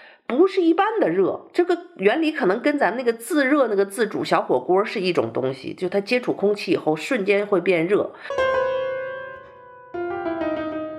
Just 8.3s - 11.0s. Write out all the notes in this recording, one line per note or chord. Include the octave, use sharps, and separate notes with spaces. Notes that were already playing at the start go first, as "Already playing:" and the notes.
Already playing: B4 C#5
C5
B4
F4
G4
E4
D#4
D#4
D#4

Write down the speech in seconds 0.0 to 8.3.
不是一般的热，这个原理可能跟咱们那个自热那个自煮小火锅是一种东西，就它接触空气以后瞬间会变热。